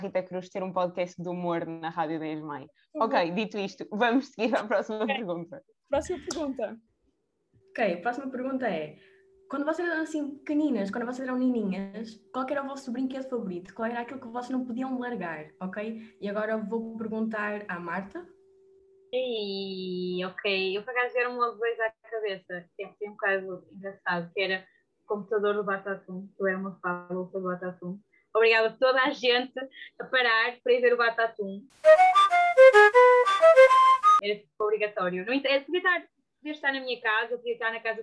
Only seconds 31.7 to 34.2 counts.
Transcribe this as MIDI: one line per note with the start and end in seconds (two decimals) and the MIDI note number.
31.85 31.96 75
31.97 32.12 78
32.14 32.24 86
32.30 32.52 77
32.56 32.68 72
32.73 32.87 68
32.94 33.25 71
33.25 33.40 86
33.41 33.54 76
33.55 33.67 72
33.69 33.92 84
34.03 34.15 87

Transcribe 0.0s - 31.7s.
Rita Cruz ter um podcast de humor na Rádio da Esmai. Ok, dito isto, vamos seguir à próxima pergunta. Próxima pergunta. Ok, a próxima pergunta é: quando vocês eram assim pequeninas, quando vocês eram menininhas, qual era o vosso brinquedo favorito? Qual era aquilo que vocês não podiam largar? Ok? E agora vou perguntar à Marta. E ok, eu por acaso vieram logo dois à cabeça, tem, tem um caso engraçado, que era o computador do Batatum, que eu era uma fábula do Batatum. Obrigada a toda a gente a parar para ir ver o Batatum,